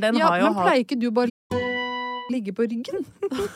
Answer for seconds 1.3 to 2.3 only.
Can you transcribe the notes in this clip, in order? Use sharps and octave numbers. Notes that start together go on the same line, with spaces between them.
B3 B4 B5